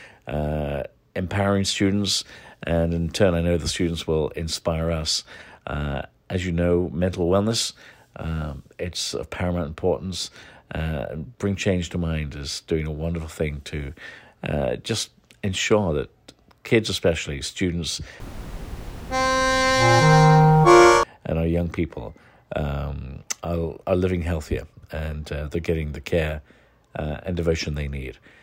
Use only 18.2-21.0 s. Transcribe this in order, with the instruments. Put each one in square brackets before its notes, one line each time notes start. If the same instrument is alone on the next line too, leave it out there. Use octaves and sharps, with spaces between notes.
[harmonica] C4
[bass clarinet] A#2
D#3
[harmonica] D4 A#4 C#5 [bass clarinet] F4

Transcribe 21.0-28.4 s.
and our young people, um, are, are living healthier and uh, they're getting the care uh, and devotion they need.